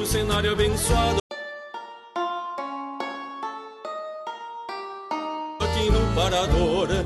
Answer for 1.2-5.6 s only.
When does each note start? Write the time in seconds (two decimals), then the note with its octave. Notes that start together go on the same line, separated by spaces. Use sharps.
1.31 D5
1.74 A#4
2.16 F4
2.58 C#4
3.00 C#5
3.43 A4
3.85 D#5
4.27 A#4
4.69 G4
5.11 D#4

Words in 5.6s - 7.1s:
aqui no Parador,